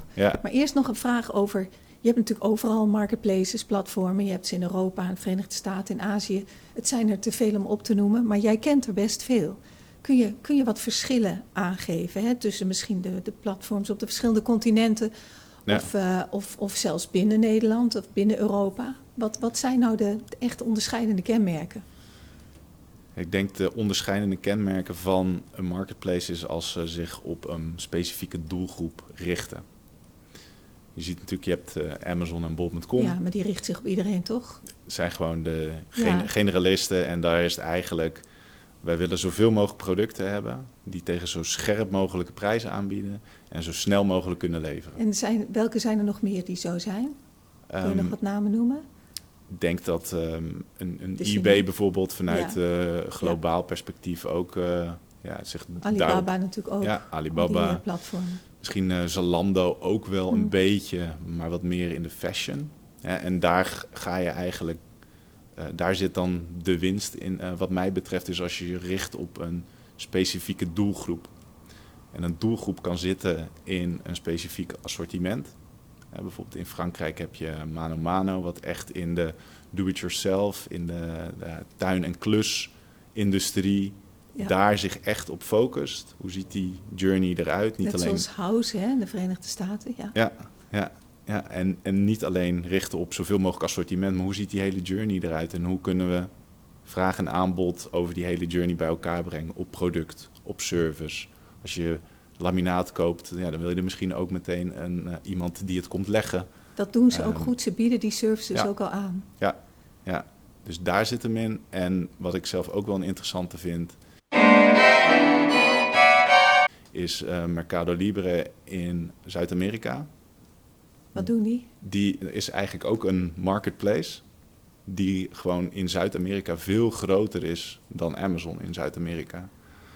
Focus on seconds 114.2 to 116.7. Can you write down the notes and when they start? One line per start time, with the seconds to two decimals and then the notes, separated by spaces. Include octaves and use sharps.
114.32 G#3 A#3 B3 D4 D#4 C5
114.74 F#4 A#4 C5 D#5 E5 G5
115.05 C#3 E3 B3 D4
115.49 D#2 B3 B4 B5 F#6
115.92 D5 E5 F#5 G#5 B5
116.26 C#5 D5 F#5 G5 A#5 C6